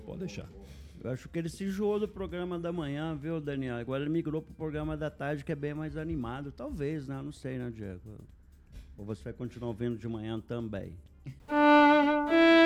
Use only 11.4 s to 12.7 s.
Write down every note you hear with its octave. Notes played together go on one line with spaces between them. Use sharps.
D4
E4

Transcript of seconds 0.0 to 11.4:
Pode deixar. Eu acho que ele se enjoou do programa da manhã, viu, Daniel? Agora ele migrou pro programa da tarde, que é bem mais animado. Talvez, né? Não sei, né, Diego? Ou você vai continuar ouvindo de manhã também?